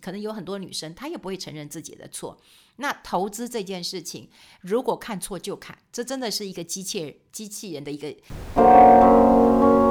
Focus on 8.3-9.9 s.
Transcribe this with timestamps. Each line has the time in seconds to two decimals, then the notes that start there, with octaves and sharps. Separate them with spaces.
8.56 D3 F#3 A#3 C5
8.70 C#4 C5
9.01 F#2
9.62 C#4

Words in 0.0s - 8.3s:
可能有很多女生她也不会承认自己的错。那投资这件事情，如果看错就砍，这真的是一个机器机器人的一个